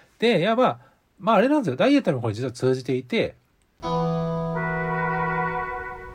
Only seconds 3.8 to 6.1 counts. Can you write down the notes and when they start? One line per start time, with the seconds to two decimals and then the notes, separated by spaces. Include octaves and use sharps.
3.83 E3 B3 E4
4.53 F#4 A#4 B4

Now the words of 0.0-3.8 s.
で、やば、まああれなんですよ。ダイエットのこれ実は通じていて、